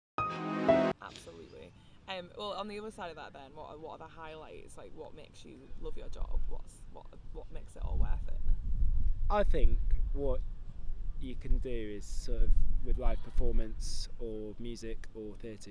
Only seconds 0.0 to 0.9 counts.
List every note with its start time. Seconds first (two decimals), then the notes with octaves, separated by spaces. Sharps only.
0.18 E3 G#3 C4 D#4 F#4 D#6
0.69 E5